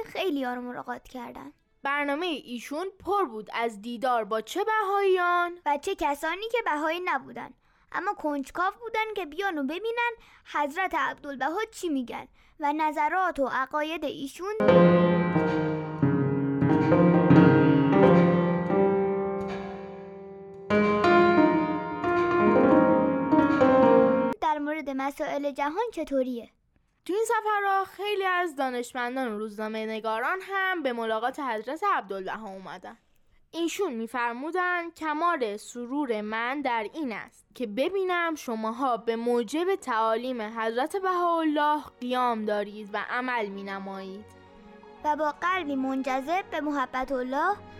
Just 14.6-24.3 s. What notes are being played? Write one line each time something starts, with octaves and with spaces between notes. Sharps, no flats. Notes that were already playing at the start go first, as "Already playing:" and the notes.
Already playing: G#3 C4
F3
D#3
C#3
C#3
D#3
F3
D#3
C#3
D#3
G3
F3
G3
G#3
F4
D#4
F4
F4
G#3
A#3
C4
C#4
D#4
D#4
C#4
C4
A#3